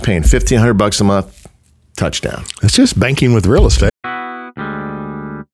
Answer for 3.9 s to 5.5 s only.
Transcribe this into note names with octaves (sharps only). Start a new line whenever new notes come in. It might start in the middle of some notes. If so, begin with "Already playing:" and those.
B3 E4 F#4
D2 G3 G#3